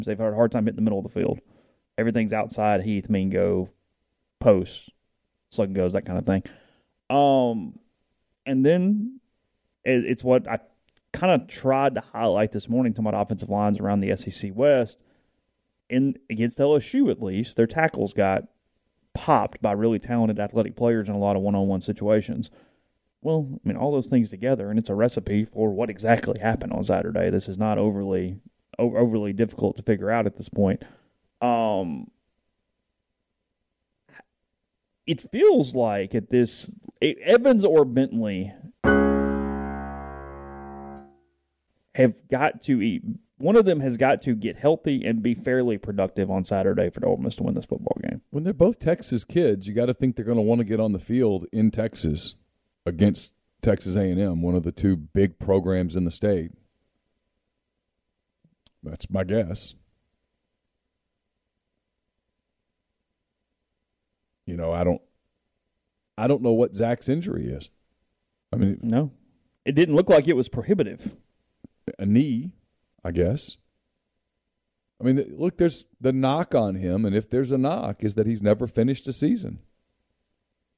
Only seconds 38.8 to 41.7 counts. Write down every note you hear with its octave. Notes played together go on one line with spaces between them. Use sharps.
C#2 C#4 G#4 F#6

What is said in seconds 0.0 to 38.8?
They've had a hard time hitting the middle of the field. Everything's outside Heath, Mingo, posts, slug goes, that kind of thing. Um, and then it, it's what I kind of tried to highlight this morning talking about offensive lines around the SEC West. In against LSU, at least, their tackles got popped by really talented athletic players in a lot of one-on-one situations. Well, I mean, all those things together, and it's a recipe for what exactly happened on Saturday. This is not overly overly difficult to figure out at this point. Um, it feels like at this Evans or Bentley